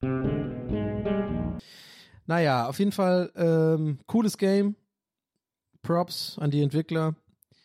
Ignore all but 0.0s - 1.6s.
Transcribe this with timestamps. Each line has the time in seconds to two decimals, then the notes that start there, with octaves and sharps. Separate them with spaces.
0.03 C3
0.24 A1 D3 G#3
0.44 B2
0.69 B1 G#2 G#3
1.05 G3 G#3
1.28 A#1 D#2